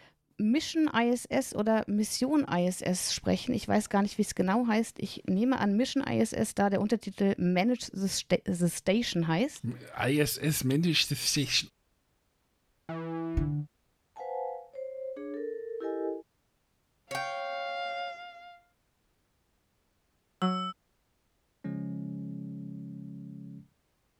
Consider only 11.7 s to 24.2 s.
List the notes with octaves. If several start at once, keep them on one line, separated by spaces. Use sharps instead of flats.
E3
D3
B4 C5 F5 F#5 G#5 A5
C5 C#5
D4 G#4 C#5
A4 A#4
E4 G4 A4 A#4 D#5 G#5
C#5 F5 G5
F#3 E6
C#3 F3 G#3 C#4